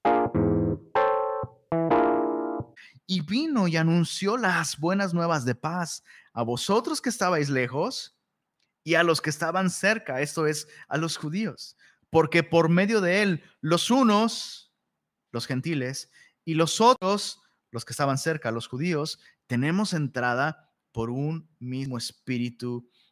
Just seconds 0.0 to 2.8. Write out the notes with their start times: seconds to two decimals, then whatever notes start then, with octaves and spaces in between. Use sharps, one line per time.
0.05 A#3 D4 F4 G#4 F5
0.35 E2 G#2
0.95 A4 C5 C#5 G5 A5
1.72 E3
1.90 A#3 D4 E4 F4 G#4 A#4